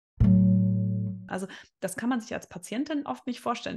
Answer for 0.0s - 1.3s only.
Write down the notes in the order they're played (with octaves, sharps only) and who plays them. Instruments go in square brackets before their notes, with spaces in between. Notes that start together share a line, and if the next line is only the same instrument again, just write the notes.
[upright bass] A2 F#3